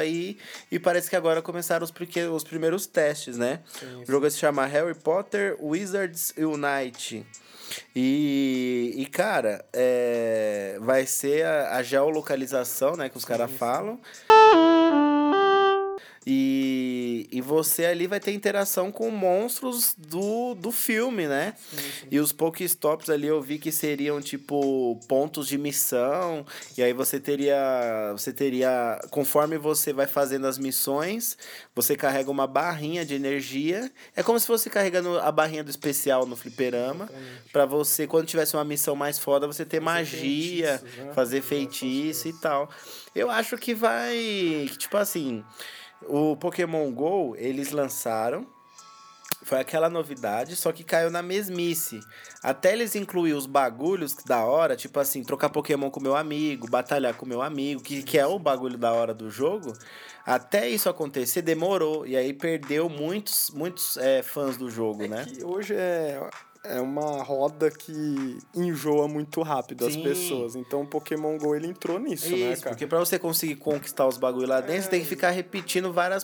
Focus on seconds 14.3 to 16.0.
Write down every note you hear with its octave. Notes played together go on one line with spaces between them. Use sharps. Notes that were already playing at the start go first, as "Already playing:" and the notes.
Already playing: A4
E4
D4
G4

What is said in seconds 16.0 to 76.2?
E, e você ali vai ter interação com monstros do, do filme, né? E os Pokéstops ali eu vi que seriam tipo pontos de missão. E aí você teria. Você teria. Conforme você vai fazendo as missões, você carrega uma barrinha de energia. É como se fosse carregando a barrinha do especial no fliperama. Pra você, quando tivesse uma missão mais foda, você ter magia, feitiços, né? fazer feitiço e tal. Eu acho que vai. que, Tipo assim. O Pokémon GO, eles lançaram. Foi aquela novidade, só que caiu na mesmice. Até eles incluir os bagulhos da hora, tipo assim, trocar Pokémon com meu amigo, batalhar com meu amigo, que, que é o bagulho da hora do jogo. Até isso acontecer, demorou. E aí perdeu muitos, muitos é, fãs do jogo, né? que hoje é, é uma roda que enjoa muito rápido as Sim. pessoas. Então o Pokémon GO ele entrou nisso, né, Isso, cara? porque pra você conseguir conquistar os bagulho lá dentro, você tem que ficar repetindo várias